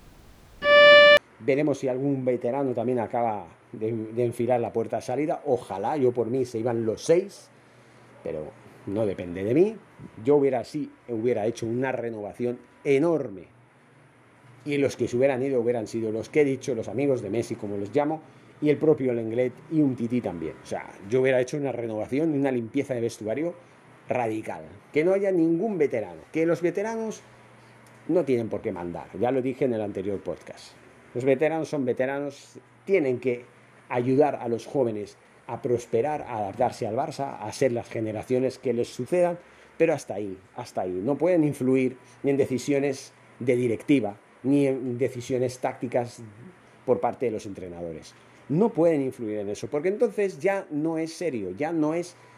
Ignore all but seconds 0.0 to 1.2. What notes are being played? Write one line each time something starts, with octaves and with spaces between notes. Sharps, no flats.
D5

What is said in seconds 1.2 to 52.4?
Veremos si algún veterano también acaba de, enfilar la puerta de salida. Ojalá, yo por mí se iban los 6, pero no depende de mí. Yo hubiera sí, hubiera hecho una renovación enorme. Y los que se hubieran ido hubieran sido los que he dicho, los amigos de Messi, como los llamo, y el propio Lenglet y un Tití también. O sea, yo hubiera hecho una renovación una limpieza de vestuario radical. Que no haya ningún veterano. Que los veteranos no tienen por qué mandar. Ya lo dije en el anterior podcast. Los veteranos son veteranos, tienen que ayudar a los jóvenes a prosperar, a adaptarse al Barça, a ser las generaciones que les sucedan, pero hasta ahí, hasta ahí. No pueden influir ni en decisiones de directiva, ni en decisiones tácticas por parte de los entrenadores. No pueden influir en eso, porque entonces ya no es serio, ya no es